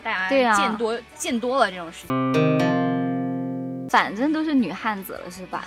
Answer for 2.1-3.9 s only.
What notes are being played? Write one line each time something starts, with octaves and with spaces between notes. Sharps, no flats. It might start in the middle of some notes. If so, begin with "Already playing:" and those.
Already playing: C3
D#3
F3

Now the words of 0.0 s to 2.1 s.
大家见多、见多了这种事情。